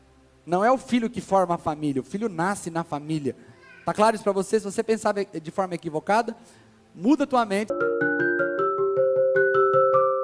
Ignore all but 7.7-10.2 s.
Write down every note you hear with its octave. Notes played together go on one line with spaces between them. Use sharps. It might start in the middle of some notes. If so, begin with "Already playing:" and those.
Already playing: D4 F4 C#5 E6
A#4 F6
D4 F#6
F4 G6
C#5 F6
G4 E6
G4
C5
C5
G4 F#6
G4 E6
C5 E6
C5 D6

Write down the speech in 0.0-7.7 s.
Não é o filho que forma a família, o filho nasce na família. Tá claro isso para você? Se você pensava de forma equivocada, muda a tua mente.